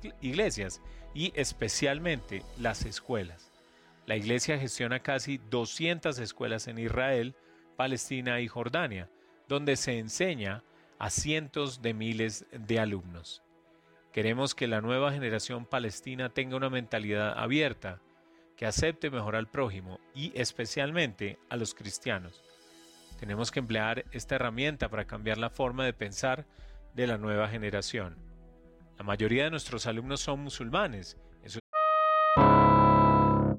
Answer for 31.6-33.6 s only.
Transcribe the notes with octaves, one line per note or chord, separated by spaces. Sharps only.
D#5
C#2 G#2 E4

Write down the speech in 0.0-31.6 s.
iglesias y especialmente las escuelas. La iglesia gestiona casi 200 escuelas en Israel, Palestina y Jordania, donde se enseña a cientos de miles de alumnos. Queremos que la nueva generación palestina tenga una mentalidad abierta, que acepte mejor al prójimo y especialmente a los cristianos. Tenemos que emplear esta herramienta para cambiar la forma de pensar de la nueva generación. La mayoría de nuestros alumnos son musulmanes, eso